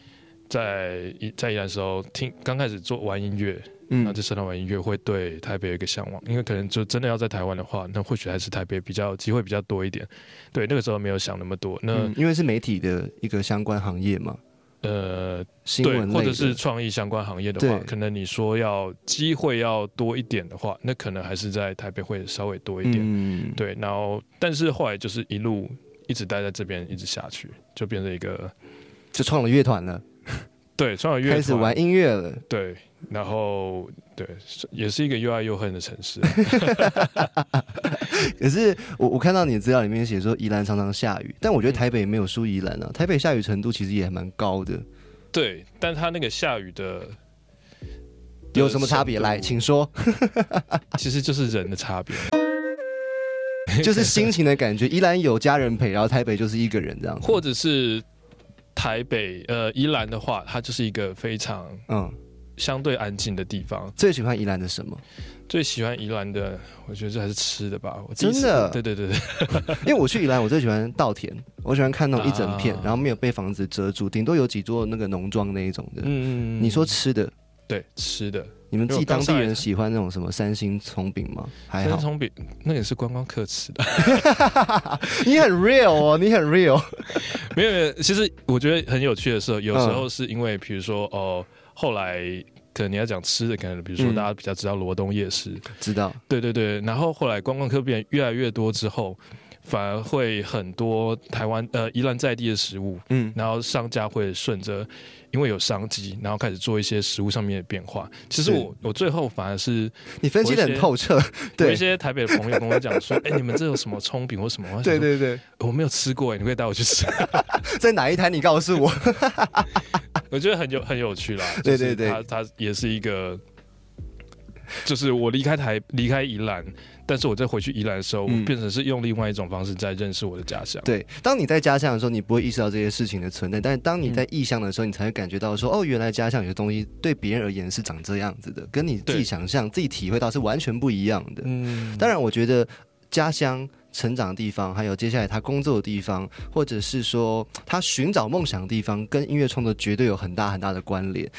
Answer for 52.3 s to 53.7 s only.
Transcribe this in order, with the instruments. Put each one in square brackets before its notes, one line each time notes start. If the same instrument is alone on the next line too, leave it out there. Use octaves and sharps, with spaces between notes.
[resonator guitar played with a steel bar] D#4 [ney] B4
[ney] C5
C5
D5
C5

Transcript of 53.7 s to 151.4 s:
就是心情的感觉。宜兰有家人陪，然后台北就是一个人这样。或者是台北呃宜兰的话，它就是一个非常嗯，相对安静的地方。最喜欢宜兰的什么？最喜欢宜兰的，我觉得这还是吃的吧。我真的对对对对， 因为我去宜兰，我最喜欢稻田，我喜欢看那种一整片，啊然后没有被房子遮住，顶多有几座那个农庄那一种的。嗯嗯你说吃的，对吃的，你们自己当地人喜欢那种什么三星葱饼吗？还好，三葱饼那也是观光客吃的。你很 real 哦，你很 real。没有没有，其实我觉得很有趣的是，有时候是因为比如说哦、后来可能你要讲吃的，可能比如说嗯大家比较知道罗东夜市，知道，对对对，然后后来观光客变越来越多之后，反而会很多台湾呃宜兰在地的食物，嗯，然后商家会顺着，因为有商机，然后开始做一些食物上面的变化。其实我我最后反而是你分析的很透彻。有对一些台北的朋友跟我讲说，哎、你们这有什么葱饼或什么？对对对，我没有吃过，哎，你可以带我去吃。在哪一摊？你告诉我。我觉得很有很有趣啦。对就是对对它它也是一个，就是我离开台离开宜兰，但是我再回去宜兰的时候，嗯我变成是用另外一种方式在认识我的家乡。对，当你在家乡的时候，你不会意识到这些事情的存在，但是当你在异乡的时候，你才会感觉到说，哦，原来家乡有些东西对别人而言是长这样子的，跟你自己想象、自己体会到是完全不一样的。嗯，当然，我觉得家乡成长的地方，还有接下来他工作的地方，或者是说他寻找梦想的地方，跟音乐创作绝对有很大很大的关联。